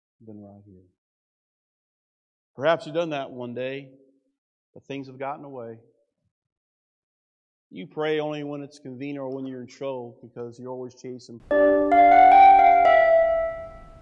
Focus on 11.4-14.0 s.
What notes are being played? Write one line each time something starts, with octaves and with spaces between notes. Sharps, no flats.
D4 G4 D5
F5
F#5
G5
F5
E5